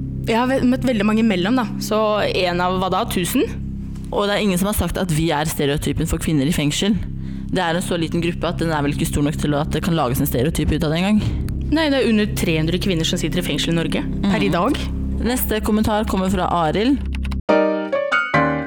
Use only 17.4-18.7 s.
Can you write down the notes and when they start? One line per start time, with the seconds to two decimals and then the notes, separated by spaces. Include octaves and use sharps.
17.49 G3 D#4 G4 A#4 D5 D#5
17.92 C#5 D5
18.12 D#6 F6 F#6 C#7
18.34 D#2 C#4 D5 C6 G6 B6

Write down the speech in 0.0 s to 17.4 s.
jeg har møtt veldig mange imellom, da. Så én av hva da? Tusen? Og det er ingen som har sagt at vi er stereotypen for kvinner i fengsel. Det er en så liten gruppe at den er vel ikke stor nok til at det kan lages en stereotyp ut av det engang. Nei, det er under 300 kvinner som sitter i fengsel i Norge per i dag. Neste kommentar kommer fra Arild.